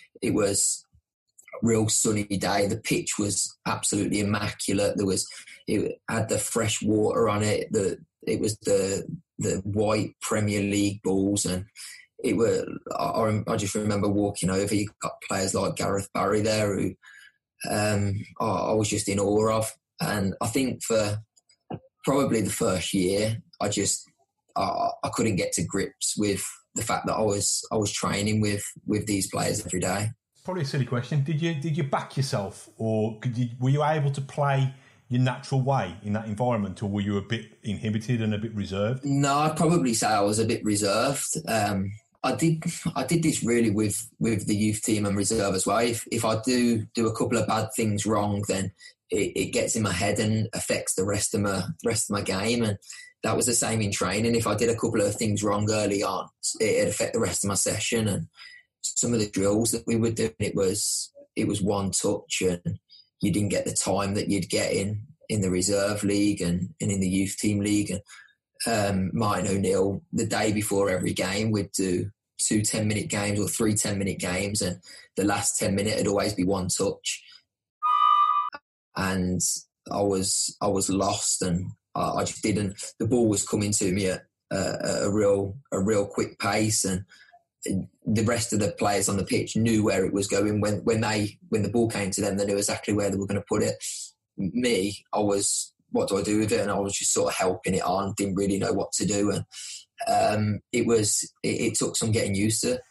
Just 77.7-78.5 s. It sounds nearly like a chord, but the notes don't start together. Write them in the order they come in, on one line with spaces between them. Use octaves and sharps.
D#6 B5 D6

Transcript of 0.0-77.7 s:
it was real sunny day. The pitch was absolutely immaculate. There was it had the fresh water on it. The it was the the white Premier League balls, and it were I, I, just remember walking over. You got players like Gareth Barry there, who um, I, I was just in awe of. And I think for probably the first year, I just I, I couldn't get to grips with the fact that I was I was training with with these players every day. Probably a silly question. Did you did you back yourself, or you, were you able to play your natural way in that environment, or were you a bit inhibited and a bit reserved? No, I'd probably say I was a bit reserved. Um, I did I did this really with with the youth team and reserve as well. If if I do do a couple of bad things wrong, then it, it gets in my head and affects the rest of my rest of my game. And that was the same in training. If I did a couple of things wrong early on, it'd affect the rest of my session. And some of the drills that we were doing, it was it was one touch, and you didn't get the time that you'd get in in the reserve league and, and in the youth team league. And um, Martin O'Neill, the day before every game, we'd do two 10 minute games or three 10 minute games, and the last 10 minute would always be one touch.